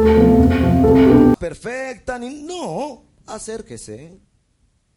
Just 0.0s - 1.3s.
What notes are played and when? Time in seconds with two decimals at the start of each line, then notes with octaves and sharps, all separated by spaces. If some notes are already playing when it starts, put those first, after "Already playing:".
Already playing: D2 A4
0.16 C3 F3 B3
0.39 F2
0.61 C3 F3
0.83 C2 A4
1.06 B2 B3 D4 G4